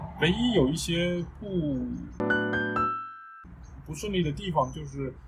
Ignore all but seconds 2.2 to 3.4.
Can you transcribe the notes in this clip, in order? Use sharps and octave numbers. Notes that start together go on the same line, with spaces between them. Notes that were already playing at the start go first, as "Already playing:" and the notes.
Already playing: A2 F#3 B3 D4
F#6
G6
E6